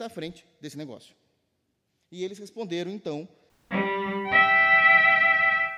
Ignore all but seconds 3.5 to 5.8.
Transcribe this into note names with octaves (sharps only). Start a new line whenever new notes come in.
G3
E5 G5